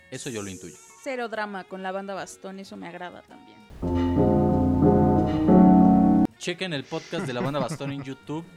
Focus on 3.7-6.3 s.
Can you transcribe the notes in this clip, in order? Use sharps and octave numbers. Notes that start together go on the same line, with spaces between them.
F2
D3 F3 G#3
F2
D3 F3 G#3
D#3
F#3 A3 C#4
D#3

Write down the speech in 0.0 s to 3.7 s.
Eso yo lo intuyo. Cero drama con la banda Bastón, eso me agrada también.